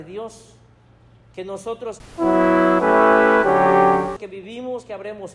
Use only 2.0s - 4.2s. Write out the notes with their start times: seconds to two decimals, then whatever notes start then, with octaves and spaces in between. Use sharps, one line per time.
2.19 F#3 B3 E4
2.80 A3 C#4 E4 G4 B4
3.43 D3 F#3 C#4 G4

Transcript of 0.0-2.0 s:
Dios, que nosotros